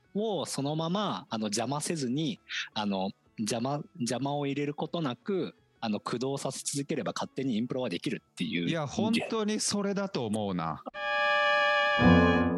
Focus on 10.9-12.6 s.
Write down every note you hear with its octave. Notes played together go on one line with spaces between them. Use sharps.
D5 G#5
F2 B3